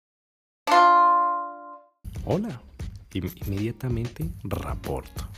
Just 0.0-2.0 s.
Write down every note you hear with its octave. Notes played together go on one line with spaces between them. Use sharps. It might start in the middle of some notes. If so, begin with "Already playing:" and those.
D4 F4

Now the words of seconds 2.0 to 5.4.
hola. Inmediatamente raporto.